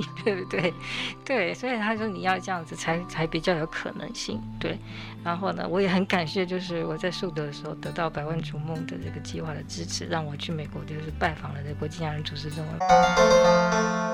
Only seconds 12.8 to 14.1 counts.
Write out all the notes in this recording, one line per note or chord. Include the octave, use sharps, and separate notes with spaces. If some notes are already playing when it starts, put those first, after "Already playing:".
Already playing: F#3
F3 F#5
F5
A3 C5
C5
F3
A3